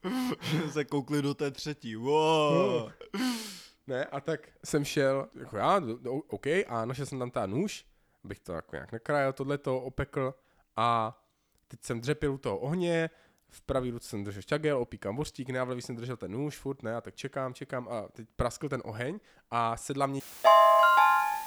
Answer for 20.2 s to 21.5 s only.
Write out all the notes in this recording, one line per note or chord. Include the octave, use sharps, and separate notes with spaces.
D#5 E5 G#5 C6
C6 F6
G#5 A5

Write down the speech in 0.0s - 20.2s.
se koukli do té třetí. Wow. Ne, a tak jsem šel, jako já, do, do, OK, a našel jsem tam ta nůž, abych to jako nějak nakrájel, tohleto opekl a teď jsem dřepil u toho ohně, v pravý ruce jsem držel šťagel, opíkám borstík, ne, a v levý jsem držel ten nůž, furt, ne, a tak čekám, čekám a teď praskl ten oheň a sedla mě